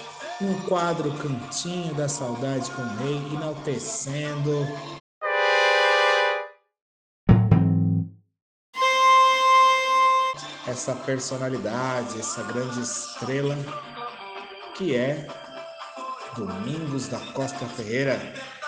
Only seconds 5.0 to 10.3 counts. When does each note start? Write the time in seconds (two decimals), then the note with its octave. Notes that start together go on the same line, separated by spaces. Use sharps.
5.25 G4 G#4 B4 C5 D5
7.29 A2 F#3
7.51 G#2 E3 F#3 C4
8.76 C5 C6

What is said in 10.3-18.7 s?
essa personalidade, essa grande estrela que é Domingos da Costa Ferreira,